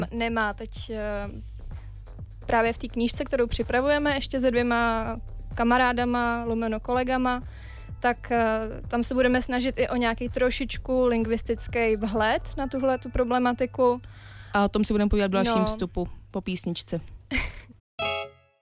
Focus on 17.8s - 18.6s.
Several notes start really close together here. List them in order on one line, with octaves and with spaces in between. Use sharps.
E5 G#4 C#5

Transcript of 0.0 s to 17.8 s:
Ne, nem, nemá. Teď uh, právě v té knížce, kterou připravujeme ještě se dvěma kamarádama, lomeno kolegama, tak uh, tam se budeme snažit i o nějaký trošičku lingvistický vhled na tuhle tu problematiku. A o tom si budeme povídat v dalším No. vstupu po písničce.